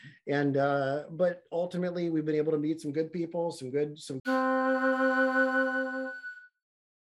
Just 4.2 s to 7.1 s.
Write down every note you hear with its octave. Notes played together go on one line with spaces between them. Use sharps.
C4 F#6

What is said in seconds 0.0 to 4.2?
And uh, but ultimately, we've been able to meet some good people, some good some